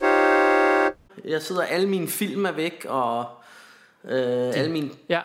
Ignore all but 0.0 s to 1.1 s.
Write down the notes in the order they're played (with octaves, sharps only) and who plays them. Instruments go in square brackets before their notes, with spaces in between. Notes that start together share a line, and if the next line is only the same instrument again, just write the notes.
[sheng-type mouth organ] D#4 F4 G4 C5 C#5